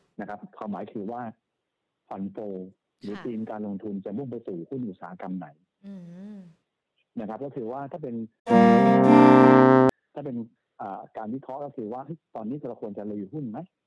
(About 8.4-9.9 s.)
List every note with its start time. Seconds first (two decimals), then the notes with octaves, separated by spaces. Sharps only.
8.50 A#2 G3 A#3
8.78 C3
9.07 A#3 D4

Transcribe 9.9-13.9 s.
ถ้าเป็นอ่าการวิเคราะห์ก็คือว่าเฮ้ยตอนนี้เราควรจะลุยหุ้นไหม